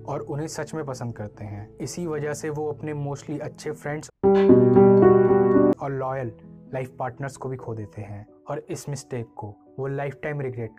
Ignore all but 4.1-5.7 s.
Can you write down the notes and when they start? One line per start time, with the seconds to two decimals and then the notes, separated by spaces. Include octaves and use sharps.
4.23 G3
4.49 B2
4.76 G3
5.02 F#4
5.29 G3
5.54 D4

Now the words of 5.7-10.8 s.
और लॉयल लाइफ पार्टनर्स को भी खो देते हैं और इस मिस्टेक को वो लाइफ टाइम रिग्रेट